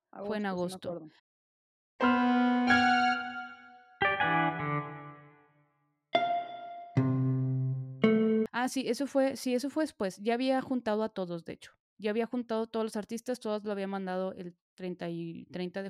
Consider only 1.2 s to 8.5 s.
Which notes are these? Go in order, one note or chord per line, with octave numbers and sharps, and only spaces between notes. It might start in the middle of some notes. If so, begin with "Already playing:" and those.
B3 C5 B5 F6
F#5 G5 F6 G#6
G4 D5
E3 D4 B4 F#5 G#5
D3
F5
C3
A3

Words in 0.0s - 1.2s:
Fue en Agosto, sí agosto.